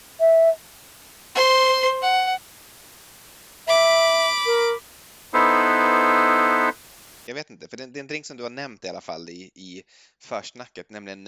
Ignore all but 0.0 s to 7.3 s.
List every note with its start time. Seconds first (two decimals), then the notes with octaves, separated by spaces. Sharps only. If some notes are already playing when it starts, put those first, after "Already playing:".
0.20 E5
1.35 C5 C6
2.02 F#5
3.67 E5 B5 D6
4.46 A#4
5.34 B3 D#4 E4 A4 B4 C5